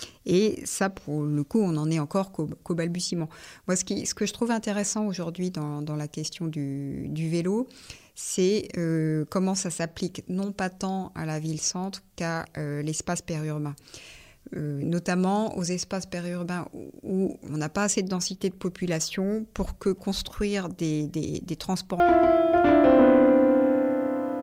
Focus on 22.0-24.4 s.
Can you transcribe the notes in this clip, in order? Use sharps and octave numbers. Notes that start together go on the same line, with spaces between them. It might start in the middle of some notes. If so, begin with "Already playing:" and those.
Already playing: F4
E4
E4
F4
D4
E4
C4
B3